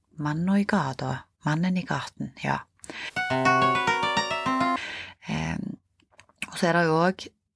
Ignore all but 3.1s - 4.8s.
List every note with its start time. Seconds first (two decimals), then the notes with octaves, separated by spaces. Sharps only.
3.16 F#5
3.30 C3
3.45 F#4
3.62 C#5
3.75 B4
3.87 A#4
4.03 D5
4.17 A#5
4.30 E5
4.46 C4
4.60 F4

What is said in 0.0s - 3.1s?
mannen i gata, Mannen i gaten, ja.